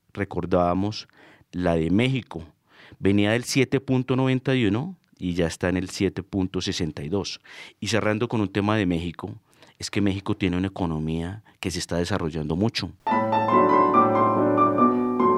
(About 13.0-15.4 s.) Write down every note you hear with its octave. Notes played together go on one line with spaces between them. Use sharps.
A5
A2 B5
A5
C6
F#3 A3 D4 B5
B5
C6
A2 D6
C6
F#3 A3 D4
D6
B2 D6
F#3 A3 C6